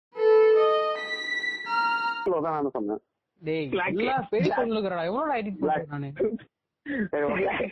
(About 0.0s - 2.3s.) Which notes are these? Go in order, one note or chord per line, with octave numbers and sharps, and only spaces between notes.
A4 B4
D#5
B6
A#5 F6